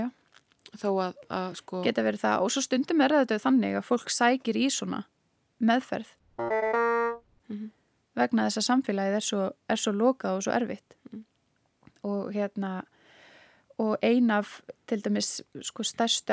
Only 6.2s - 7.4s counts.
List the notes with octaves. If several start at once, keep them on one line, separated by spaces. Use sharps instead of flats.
A#2
A3
A3
A#3